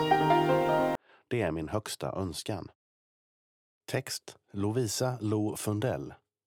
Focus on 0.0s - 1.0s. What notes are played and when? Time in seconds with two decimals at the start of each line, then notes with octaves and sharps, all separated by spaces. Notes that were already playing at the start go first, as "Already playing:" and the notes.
Already playing: C3 D#3 A#4 A#5
0.11 G4 G5
0.21 D#3
0.30 F4 F5
0.49 D#3 C5
0.69 D#5
0.78 C4